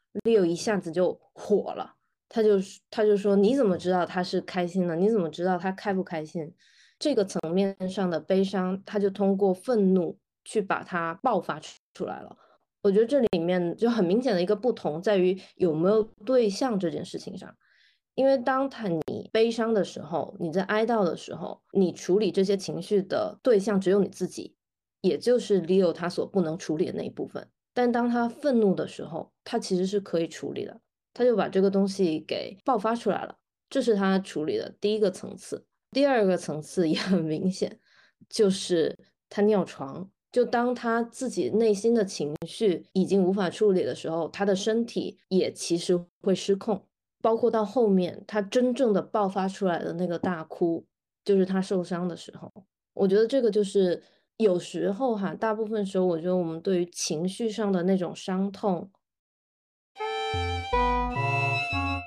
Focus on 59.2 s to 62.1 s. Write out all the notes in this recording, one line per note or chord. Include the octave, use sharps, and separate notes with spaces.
A4 G5
F2
G#1 B3 B4
A#2 C#3 F5 B5 E6
F2 C#4 C#5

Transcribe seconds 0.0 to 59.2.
Leo 一下子就火了，他就他就说：“你怎么知道他是开心的？你怎么知道他开不开心？这个层面上的悲伤，他就通过愤怒去把它爆发出来了。我觉得这里面就很明显的一个不同在于有没有对象这件事情上，因为当他你悲伤的时候，你在哀悼的时候，你处理这些情绪的对象只有你自己，也就是 Leo 他所不能处理的那一部分。”但当他愤怒的时候，他其实是可以处理的，他就把这个东西给爆发出来了，这是他处理的第一个层次。第二个层次也很明显，就是他尿床。就当他自己内心的情绪已经无法处理的时候，他的身体也其实会失控。包括到后面他真正的爆发出来的那个大哭，就是他受伤的时候。我觉得这个就是。有时候哈，大部分时候，我觉得我们对于情绪上的那种伤痛，